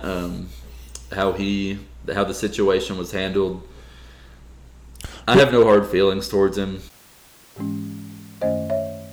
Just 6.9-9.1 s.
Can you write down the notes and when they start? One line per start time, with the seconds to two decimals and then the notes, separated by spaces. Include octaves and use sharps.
7.56 G#2 E3 G#3 C#4
8.41 F#2 D#3 A3 C#4 C5 D#5
8.70 C#5 E5